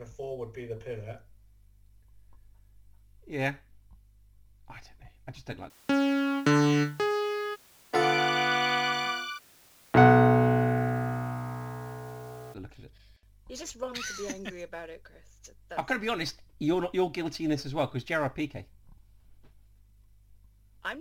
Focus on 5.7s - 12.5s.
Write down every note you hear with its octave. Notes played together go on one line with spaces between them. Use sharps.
C#4
D3
G#4
D3 B3 F4 A4 D6 F#6
B1 F#5